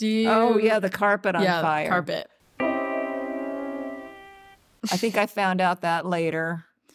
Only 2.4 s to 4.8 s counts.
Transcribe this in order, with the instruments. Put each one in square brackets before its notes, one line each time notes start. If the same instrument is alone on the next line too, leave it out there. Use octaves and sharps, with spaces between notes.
[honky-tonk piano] C4 E4 D#5 [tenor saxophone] C#4 [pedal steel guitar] G4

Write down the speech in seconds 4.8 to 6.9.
I think I found out that later.